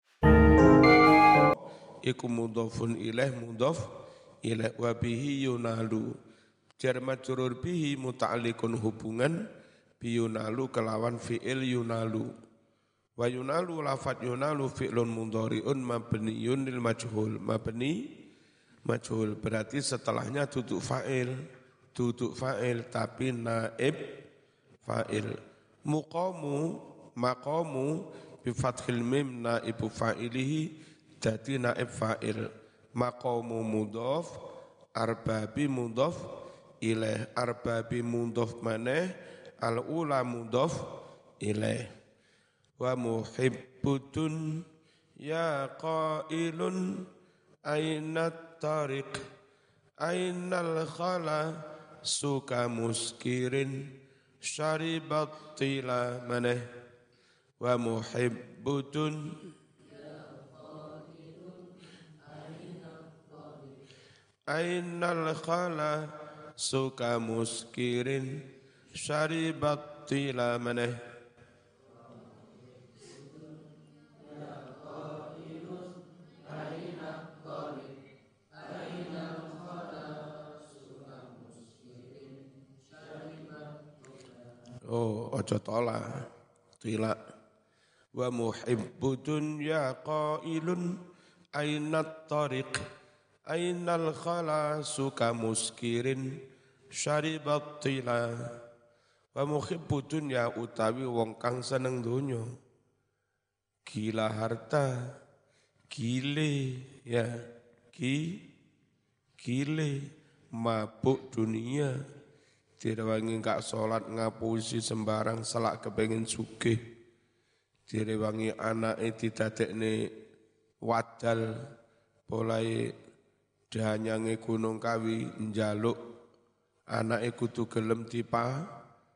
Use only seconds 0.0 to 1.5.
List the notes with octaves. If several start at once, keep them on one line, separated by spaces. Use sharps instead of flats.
G#1 D2 A3 A#4 A5 D#6 A#6
C3 E3 G#4 C5
A#4 F#5 D6 C7
D#3 G#5
F#5
D3 C5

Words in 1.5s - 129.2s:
iku mudhafun ilaih mudhaf ilaih. Wa bihi yunalu. Jar majrur bihi muta'alliqun hubungan bi yunalu kelawan fi'il yunalu. Wa yunalu lafat yunalu fi'lun mudhari'un mabniyun lil majhul. Mabni majhul. Berarti setelahnya duduk fa'il. Duduk fa'il tapi naib fa'il. Muqamu maqamu bi fathil mim naibu fa'ilihi dadi naib fa'il maqamu mudhaf arbabi mudhaf ilaih arbabi mudhaf maneh al ula mudhaf ilaih wa muhibbutun ya qailun aina tariq ainal khala suka muskirin syaribat tila maneh wa muhibbutun Ainal khala suka muskirin syaribat tila maneh Oh, ojo tola. Tila. Wa muhibbudun ya qailun ainat tariq ainal khala suka muskirin syaribat tila. Wa muhibbudun ya utawi wong kang seneng donya. Gila harta, gile ya, ki gile mabuk dunia direwangi gak sholat ngapusi sembarang selak kepengen sugih direwangi anake didadekne wadal mulai danyange gunung kawi njaluk. Anake kudu gelem dipa